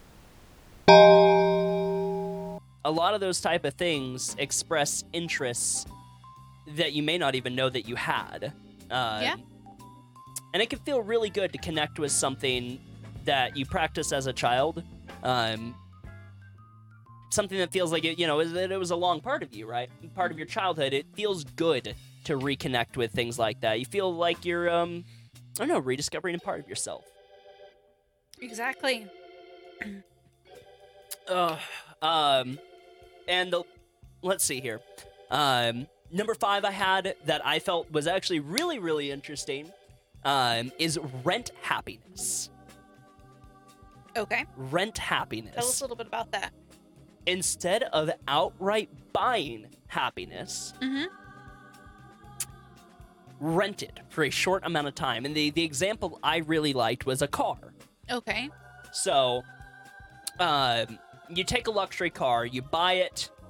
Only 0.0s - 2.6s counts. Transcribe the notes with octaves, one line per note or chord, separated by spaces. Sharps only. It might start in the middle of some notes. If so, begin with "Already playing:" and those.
F3 G4 D#5 G#5 A#5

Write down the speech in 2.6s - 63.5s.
a lot of those type of things express interests that you may not even know that you had. Um, Yeah. And it can feel really good to connect with something that you practice as a child. Um, something that feels like it, you know, is that it was a long part of you, right? Part of your childhood. It feels good to reconnect with things like that. You feel like you're, um, I don't know, rediscovering a part of yourself. Exactly. Uh, um, and the, let's see here. Um, number five I had that I felt was actually really, really interesting. Um, is rent happiness. Okay. Rent happiness. Tell us a little bit about that. Instead of outright buying happiness, Mm-hmm. rent it for a short amount of time. And the, the example I really liked was a car. Okay. So, um, you take a luxury car, you buy it